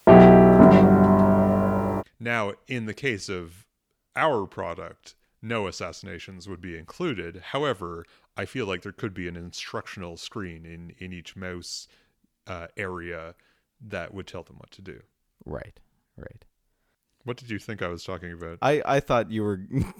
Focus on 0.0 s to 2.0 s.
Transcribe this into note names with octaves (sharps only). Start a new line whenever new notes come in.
B1 B2 F#3 E4 G4
G1 G2 F#3